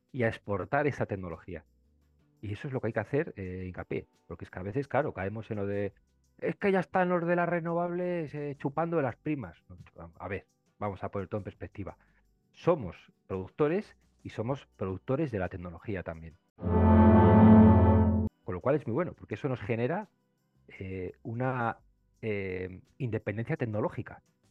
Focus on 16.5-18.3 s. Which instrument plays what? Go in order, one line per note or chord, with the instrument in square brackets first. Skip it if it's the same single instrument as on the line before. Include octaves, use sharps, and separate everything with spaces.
[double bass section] F2 G#2 F#3 A3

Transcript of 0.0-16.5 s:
y a exportar esa tecnología. Y eso es lo que hay que hacer eh, hincapié, porque es que a veces, claro, caemos en lo de, es que ya están los de las renovables eh, chupando de las primas. A ver, vamos a poner todo en perspectiva. Somos productores y somos productores de la tecnología también,